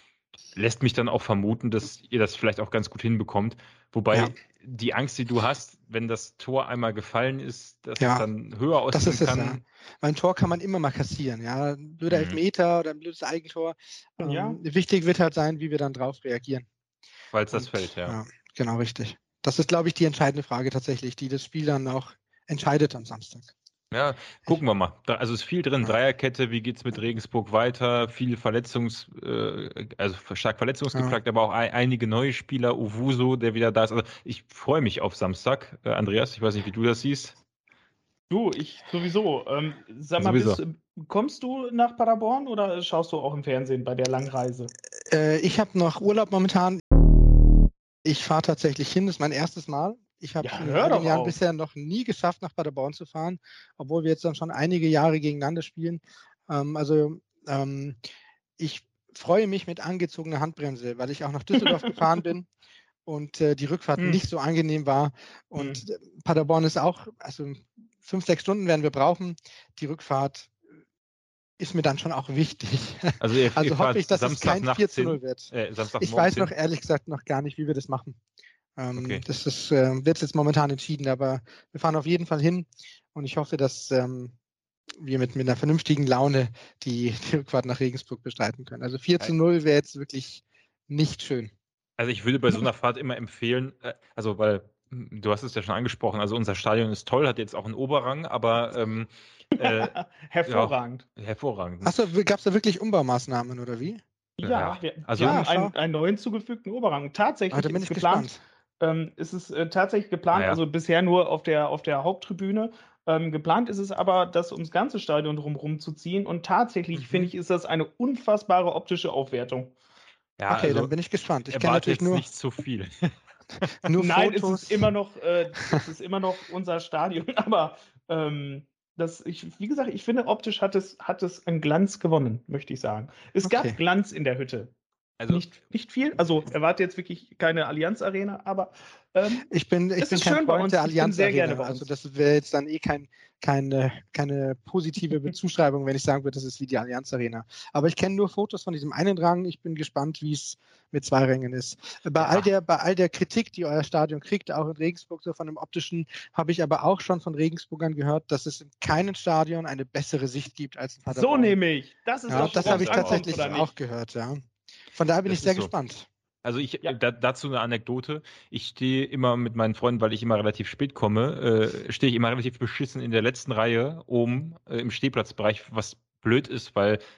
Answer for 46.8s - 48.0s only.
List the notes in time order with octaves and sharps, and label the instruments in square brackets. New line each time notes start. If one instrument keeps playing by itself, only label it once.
[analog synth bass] D#1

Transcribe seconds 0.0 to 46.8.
lässt mich dann auch vermuten, dass ihr das vielleicht auch ganz gut hinbekommt. Wobei ja. die Angst, die du hast, wenn das Tor einmal gefallen ist, dass ja, es dann höher aussehen das ist kann. Es, ja. Mein Tor kann man immer mal kassieren, ja. Ein blöder mhm. Elfmeter oder ein blödes Eigentor. Ähm, ja. Wichtig wird halt sein, wie wir dann drauf reagieren. Weil es das fällt, ja. ja. Genau, richtig. Das ist, glaube ich, die entscheidende Frage tatsächlich, die das Spiel dann auch entscheidet am Samstag. Ja, gucken wir mal. Da, also ist viel drin. Dreierkette, wie geht's mit Regensburg weiter? Viel Verletzungs, äh, also stark verletzungsgeplagt, ja. aber auch ein, einige neue Spieler. Uvuso, der wieder da ist. Also ich freue mich auf Samstag. Äh, Andreas, ich weiß nicht, wie du das siehst. Du, ich sowieso. Ähm, sag mal, bist, kommst du nach Paderborn oder schaust du auch im Fernsehen bei der Langreise? Äh, ich habe noch Urlaub momentan.